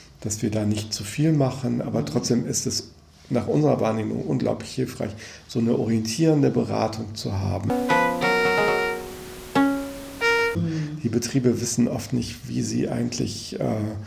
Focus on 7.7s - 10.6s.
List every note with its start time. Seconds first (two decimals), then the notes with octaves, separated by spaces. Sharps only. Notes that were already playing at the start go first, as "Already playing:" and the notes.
Already playing: B3 C#4
7.89 F3 B4
8.22 F#3 A#4
8.45 F#3
8.57 G#3
8.68 F#3
9.55 C#4
10.21 A#4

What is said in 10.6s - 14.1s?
Mhm. Die Betriebe wissen oft nicht, wie sie eigentlich äh,